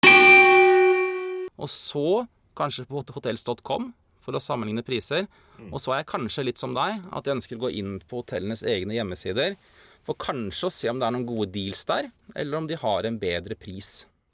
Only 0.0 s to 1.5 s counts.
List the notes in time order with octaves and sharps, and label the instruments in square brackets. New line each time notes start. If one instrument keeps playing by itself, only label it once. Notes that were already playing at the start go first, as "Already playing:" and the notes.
[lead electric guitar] F#4 G5